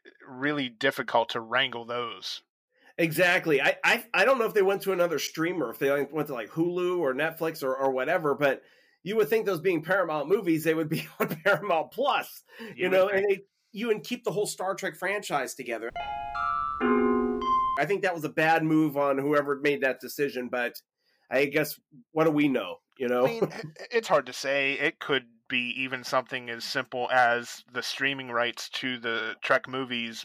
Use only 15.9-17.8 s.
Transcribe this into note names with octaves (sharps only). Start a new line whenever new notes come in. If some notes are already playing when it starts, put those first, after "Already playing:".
F5 G#5
D6 E6 F6
B3 C4 F4 F#4 G#4
C6